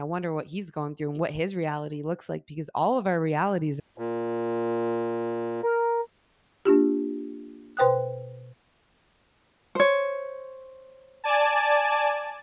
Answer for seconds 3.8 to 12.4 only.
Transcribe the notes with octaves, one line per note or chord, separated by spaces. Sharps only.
A#2
A#4
A#3 D4 F4 G4
B2 B4 C5 G5 D#6 F#6
C5 C#5
D5 G#5 A5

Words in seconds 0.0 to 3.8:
I wonder what he's going through and what his reality looks like because all of our realities